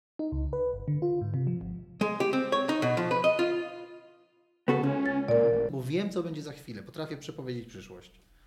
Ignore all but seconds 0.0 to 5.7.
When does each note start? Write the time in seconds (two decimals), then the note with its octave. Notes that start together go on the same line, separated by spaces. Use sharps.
0.19 D#4
0.32 C#2
0.53 B4
0.73 G1
0.88 D3
1.02 F4
1.21 G#2
1.34 C3
1.47 F3
1.61 G1
2.01 G#3
2.20 G4
2.33 C4
2.52 C#5
2.69 D#4
2.82 B2
2.97 F3
3.11 B4
3.24 D#5
3.39 F4
4.68 C#3 B3 F#4 A4
4.83 C#2 C#4
5.06 A6
5.28 A#2 A#4 D5
5.52 A1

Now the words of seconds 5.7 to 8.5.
bo wiem, co będzie za chwilę. Potrafię przepowiedzieć przyszłość.